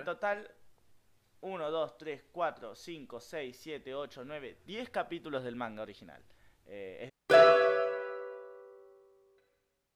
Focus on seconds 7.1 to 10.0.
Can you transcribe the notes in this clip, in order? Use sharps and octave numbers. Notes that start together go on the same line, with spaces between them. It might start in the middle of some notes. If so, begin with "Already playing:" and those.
G4 B4 C#5 E5